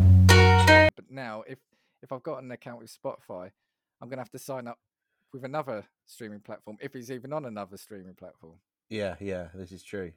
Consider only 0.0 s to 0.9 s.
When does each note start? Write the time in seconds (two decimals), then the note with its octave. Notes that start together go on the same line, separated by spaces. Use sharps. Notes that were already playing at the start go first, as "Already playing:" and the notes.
Already playing: F#2
0.29 F#4 A#4
0.68 D#4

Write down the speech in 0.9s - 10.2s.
But now, if if I've got an account with Spotify, I'm going to have to sign up with another streaming platform if he's even on another streaming platform. Yeah, yeah, this is true.